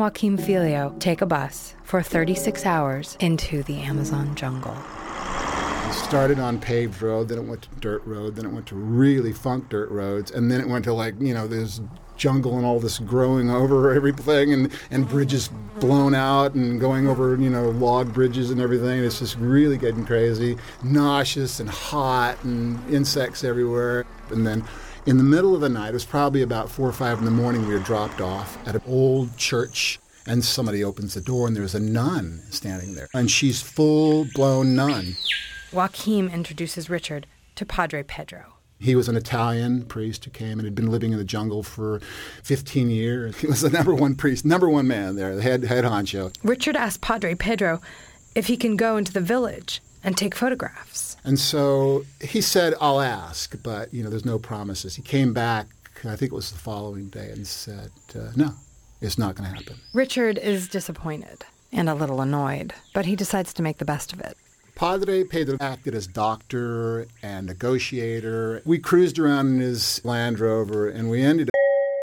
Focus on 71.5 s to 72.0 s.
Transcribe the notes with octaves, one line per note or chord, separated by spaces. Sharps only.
C#5